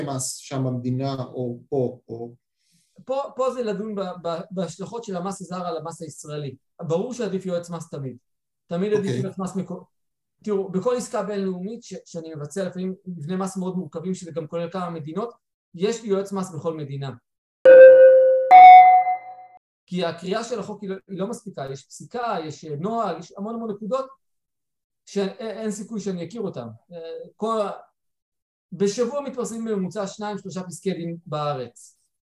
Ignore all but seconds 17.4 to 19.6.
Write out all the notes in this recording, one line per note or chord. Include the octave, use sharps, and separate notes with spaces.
C5
F#5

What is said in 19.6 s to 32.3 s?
כי הקריאה של החוק היא לא, היא לא מספיקה, יש פסיקה, יש נוהל, יש המון המון נקודות שאין סיכוי שאני אכיר אותן. כל... בשבוע מתפרסמים בממוצע שניים שלושה פסקי דין בארץ.